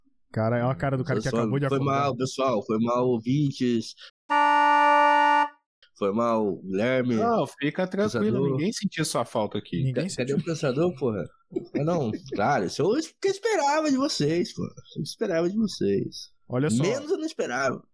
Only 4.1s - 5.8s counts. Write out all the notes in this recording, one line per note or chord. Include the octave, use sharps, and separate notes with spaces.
D4 D5 A#5